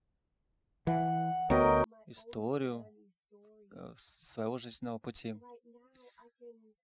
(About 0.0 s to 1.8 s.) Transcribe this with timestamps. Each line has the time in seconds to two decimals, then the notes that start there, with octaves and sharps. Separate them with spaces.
0.87 E3 F#5
1.50 D2 F#3 B3 A#4 D#5 G5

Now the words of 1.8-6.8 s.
историю э, своего жизненного пути.